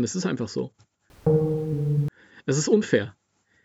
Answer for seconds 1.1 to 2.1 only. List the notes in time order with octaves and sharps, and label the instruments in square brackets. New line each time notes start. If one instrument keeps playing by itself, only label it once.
[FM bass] D#3
D3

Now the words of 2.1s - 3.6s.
Es ist unfair.